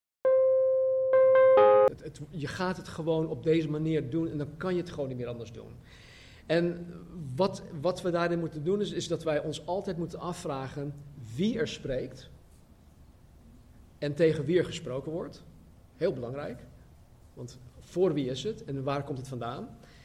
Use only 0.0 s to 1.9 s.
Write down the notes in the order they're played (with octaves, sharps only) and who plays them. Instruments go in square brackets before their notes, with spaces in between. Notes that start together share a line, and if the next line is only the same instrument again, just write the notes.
[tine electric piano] C5
C5
C5
G#4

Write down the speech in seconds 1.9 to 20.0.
Het, je gaat het gewoon op deze manier doen en dan kan je het gewoon niet meer anders doen. En wat, wat we daarin moeten doen is, dat wij ons altijd moeten afvragen wie er spreekt en tegen wie er gesproken wordt. Heel belangrijk, want voor wie is het en waar komt het vandaan?